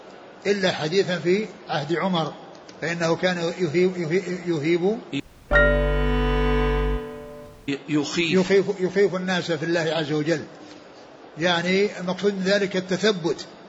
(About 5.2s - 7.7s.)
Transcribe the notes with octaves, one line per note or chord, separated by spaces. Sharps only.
G1 D3 B3 D5 F6 A#6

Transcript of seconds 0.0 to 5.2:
إلا حديثا في عهد عمر فإنه كان يهيب, يهيب